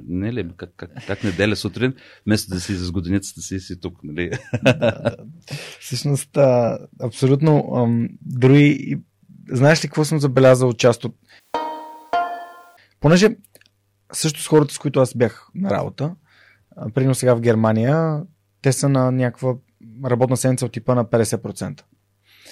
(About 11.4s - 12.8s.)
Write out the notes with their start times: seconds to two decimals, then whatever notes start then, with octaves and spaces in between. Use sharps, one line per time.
11.54 D#4
12.13 F4